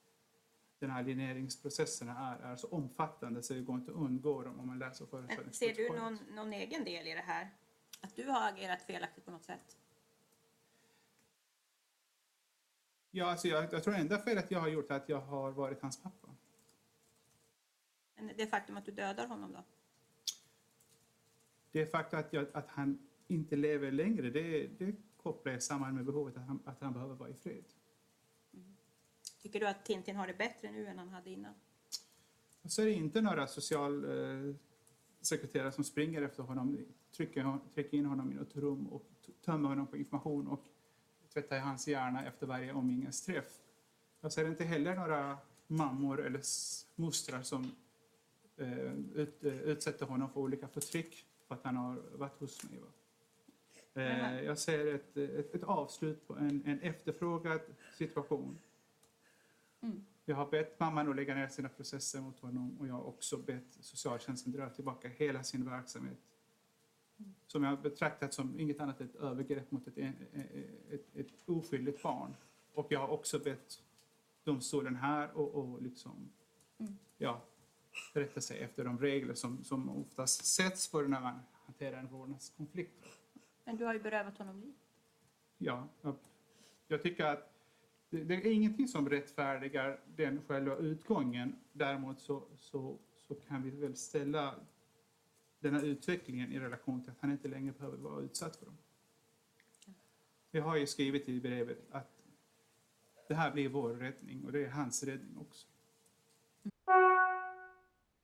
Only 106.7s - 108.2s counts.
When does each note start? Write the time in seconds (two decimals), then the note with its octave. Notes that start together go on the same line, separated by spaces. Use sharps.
106.88 F#4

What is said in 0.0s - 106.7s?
den här alieneringsprocessen är, är så omfattande så det går inte att undgå dem om man läser företagens Ser du någon, någon egen del i det här? Att du har agerat felaktigt på något sätt? Ja, alltså jag, jag tror enda felet jag har gjort är att jag har varit hans pappa. Det faktum att du dödar honom då? Det faktum att, jag, att han inte lever längre, det, det kopplar jag samman med behovet att han, att han behöver vara i fred. Tycker du att Tintin har det bättre nu än han hade innan? Och så är det inte några socialsekreterare eh, som springer efter honom, trycker, trycker in honom i något rum och tömmer honom på information och tvättar hans hjärna efter varje omgivningsträff. Jag ser inte heller några mammor eller mostrar som ut, eh, utsätter honom för olika förtryck för att han har varit hos mig. Va? Eh, jag ser ett, ett, ett avslut på en, en efterfrågad situation. Jag har bett mamman att lägga ner sina processer mot honom och jag har också bett socialtjänsten dra tillbaka hela sin verksamhet. Som jag betraktat som inget annat än ett övergrepp mot ett, ett, ett oskyldigt barn. Och jag har också bett domstolen här och, och liksom, ja, rätta sig efter de regler som, som oftast sätts för när man hanterar en vårdnadskonflikt. Men du har ju berövat honom liv. Ja, jag, jag tycker att det, det är ingenting som rättfärdigar den själva utgången. Däremot så, så, så kan vi väl ställa den här utvecklingen i relation till att han inte längre behöver vara utsatt för dem. Jag har ju skrivit i brevet att det här blir vår räddning och det är hans räddning också.